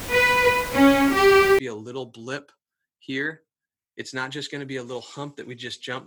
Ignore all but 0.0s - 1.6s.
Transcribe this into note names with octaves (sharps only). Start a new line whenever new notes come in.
B4
C#4
G4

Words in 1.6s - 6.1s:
be a little blip here it's not just going to be a little hump that we just jump